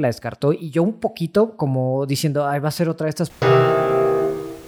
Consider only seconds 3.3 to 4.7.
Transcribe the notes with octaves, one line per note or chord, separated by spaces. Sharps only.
C3 D#3 E3 A#3